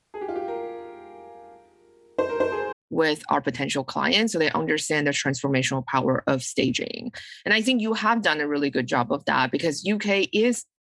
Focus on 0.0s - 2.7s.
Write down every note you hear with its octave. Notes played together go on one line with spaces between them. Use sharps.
G#4
G4
F4
G4
A#4
C5
A#4
C5
G#4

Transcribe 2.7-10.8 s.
with our potential clients so they understand the transformational power of staging. And I think you have done a really good job of that because UK is